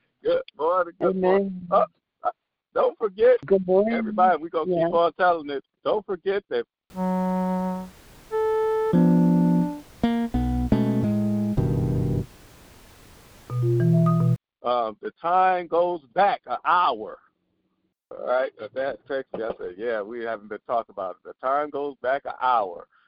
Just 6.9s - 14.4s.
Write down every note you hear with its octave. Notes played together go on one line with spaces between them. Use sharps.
F#3
A4
F3 B3 D4
A#3
B1 B3
B2 G#3 A3 C#4
A2 G#3
F#1 G2 B2 D#3
B2
F4
E3
E5
D#6
B2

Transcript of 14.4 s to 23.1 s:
um, the time goes back an hour. All right. That text me. I said, yeah, we haven't been talking about it. The time goes back an hour